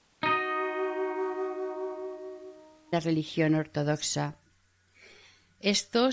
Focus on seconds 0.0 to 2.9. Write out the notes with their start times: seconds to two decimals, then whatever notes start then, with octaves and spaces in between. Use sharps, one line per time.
0.23 D#4 F#4 D#5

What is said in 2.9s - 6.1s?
la religión ortodoxa. Esto